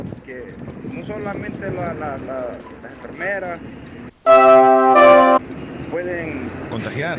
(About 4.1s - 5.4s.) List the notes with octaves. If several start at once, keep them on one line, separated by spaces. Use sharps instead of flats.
C4 G4 E5
C4 F4 D5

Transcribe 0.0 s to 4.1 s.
que no solamente la, la, la, las enfermeras